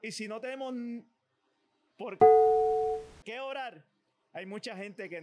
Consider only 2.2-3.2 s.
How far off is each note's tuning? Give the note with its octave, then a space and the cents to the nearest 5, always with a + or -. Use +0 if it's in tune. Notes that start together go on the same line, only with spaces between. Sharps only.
A4 +0 F#5 -10